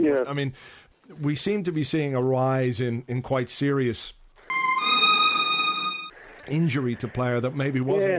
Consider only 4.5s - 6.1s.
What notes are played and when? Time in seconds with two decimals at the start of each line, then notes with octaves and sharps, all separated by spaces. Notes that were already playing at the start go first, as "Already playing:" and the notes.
Already playing: C6
4.81 D#6
5.35 D#6